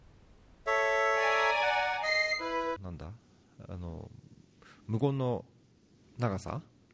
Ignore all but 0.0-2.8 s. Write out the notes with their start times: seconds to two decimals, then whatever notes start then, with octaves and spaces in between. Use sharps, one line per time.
0.67 A4 C#5 E5
1.17 D5 G#5 A#5
1.62 F#5
2.03 D#5 C7
2.40 E4 B4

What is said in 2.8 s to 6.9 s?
なんだ？あの、無言の長さ？